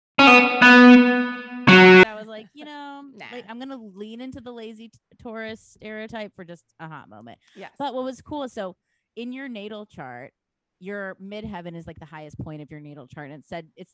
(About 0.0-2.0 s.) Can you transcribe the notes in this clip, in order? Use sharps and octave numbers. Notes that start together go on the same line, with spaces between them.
C#4
B3
B3
F#3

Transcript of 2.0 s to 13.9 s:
I was like, you know, Nah. like, I'm gonna lean into the lazy t- tourist stereotype for just a hot moment. Yes, But what was cool so in your natal chart, your midheaven is like the highest point of your natal chart, and it said it's